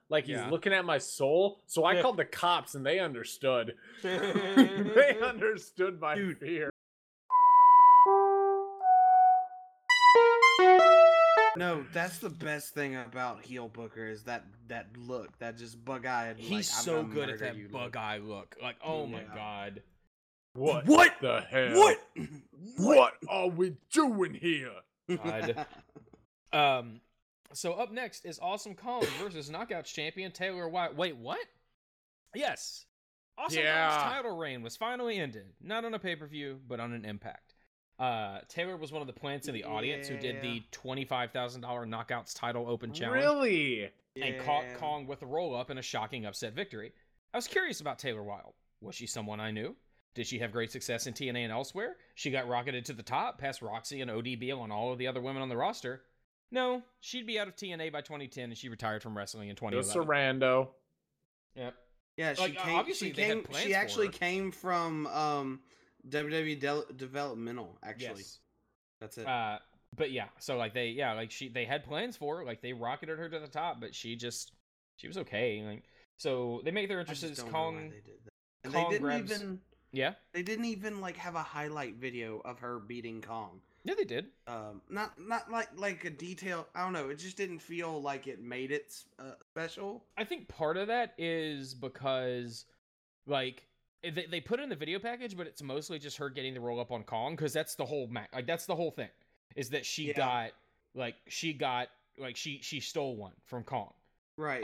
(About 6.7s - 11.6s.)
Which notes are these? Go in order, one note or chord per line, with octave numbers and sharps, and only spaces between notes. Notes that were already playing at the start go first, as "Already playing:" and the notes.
B5
G4
F#5
B5
A#4
C6
F#4
E5
A4